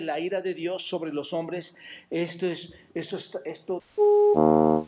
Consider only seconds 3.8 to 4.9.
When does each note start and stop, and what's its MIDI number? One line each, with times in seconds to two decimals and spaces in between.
3.98 4.30 68
4.35 4.76 39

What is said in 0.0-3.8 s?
la ira de Dios sobre los hombres, esto, es, esto, esto